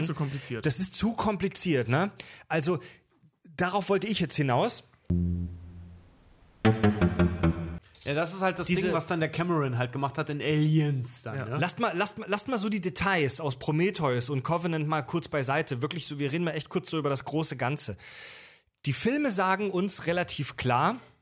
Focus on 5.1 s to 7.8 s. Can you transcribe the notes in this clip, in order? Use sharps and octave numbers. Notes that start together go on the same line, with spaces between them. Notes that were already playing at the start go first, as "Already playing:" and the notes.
Already playing: F2
A2
G#2
F2
F2
E2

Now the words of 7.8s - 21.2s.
Ja, das ist halt das Diese- Ding, was dann der Cameron halt gemacht hat in Aliens dann. Ne? Lasst mal, lasst, mal, lasst mal so die Details aus Prometheus und Covenant mal kurz beiseite. Wirklich so, wir reden mal echt kurz so über das große Ganze. Die Filme sagen uns relativ klar,